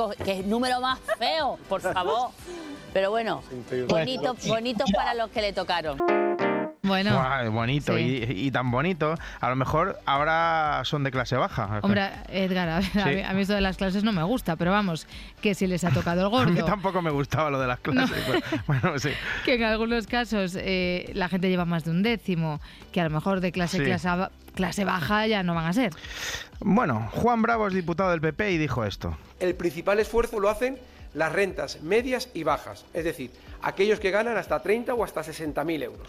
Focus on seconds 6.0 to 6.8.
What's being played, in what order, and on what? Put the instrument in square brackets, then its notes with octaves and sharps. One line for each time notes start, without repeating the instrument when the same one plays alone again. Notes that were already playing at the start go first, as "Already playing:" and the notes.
Already playing: [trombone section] F4
[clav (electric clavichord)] G#3 D4 G#4 C5
[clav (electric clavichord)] C3 G3 A#3 D4 [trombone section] D#4